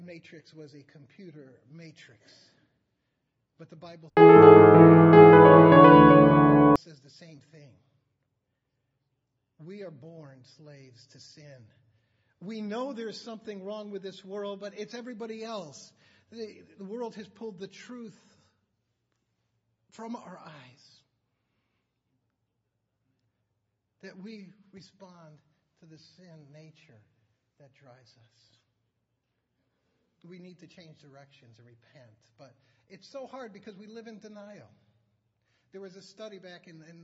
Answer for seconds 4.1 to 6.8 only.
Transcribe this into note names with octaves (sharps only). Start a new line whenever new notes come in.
E3 G#4
A4
G#2
G#4
G#2
E3
E3
G#2 G#4
G#2 B4
C#5
E3
B4
D3 C#5
B4
D2
D2 C#5
D3
D3